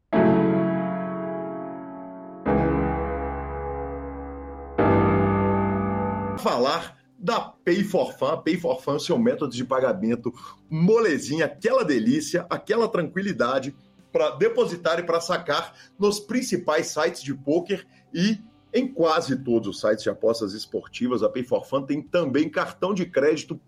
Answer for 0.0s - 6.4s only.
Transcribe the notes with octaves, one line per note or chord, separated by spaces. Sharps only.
C#3 F#3 A3 C#4 E4
C#2 C#3 E3
A1 G2 E3 G3